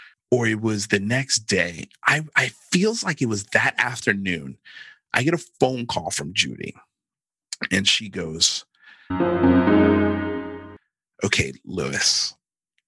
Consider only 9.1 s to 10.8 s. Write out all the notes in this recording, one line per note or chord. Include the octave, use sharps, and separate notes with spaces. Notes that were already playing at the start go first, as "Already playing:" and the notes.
Already playing: F#2
F3
F#2
G#3 D#4